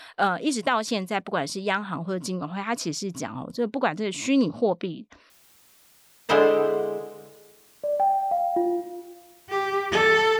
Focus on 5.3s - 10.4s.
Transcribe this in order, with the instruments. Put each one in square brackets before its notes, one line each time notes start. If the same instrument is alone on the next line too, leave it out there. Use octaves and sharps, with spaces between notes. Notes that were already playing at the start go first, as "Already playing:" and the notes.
[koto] D3 G#3 B3 E4 C5 D5
[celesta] D5
G5
F5
F4
[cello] G4
A4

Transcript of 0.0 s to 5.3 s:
呃，一直到现在，不管是央行或者金管会，它其实是讲哦，这个不管这个虚拟货币，